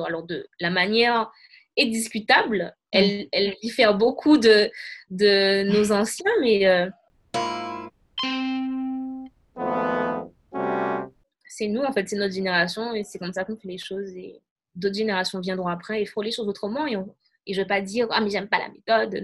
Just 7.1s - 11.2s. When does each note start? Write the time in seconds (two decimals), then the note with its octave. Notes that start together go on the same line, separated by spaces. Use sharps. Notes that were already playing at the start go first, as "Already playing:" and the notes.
7.34 G#2 A#3 E4 F4
8.19 C4 C6
9.58 G#1 F2 F3 A3 B3
10.54 C3 G3 A3 C4 C#4 F#4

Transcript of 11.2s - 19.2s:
c'est nous, en fait, c'est notre génération, et c'est comme ça qu'on fait les choses. Et d'autres générations viendront après et feront les choses autrement, et on, et je ne vais pas dire, ah, mais j'aime pas la méthode.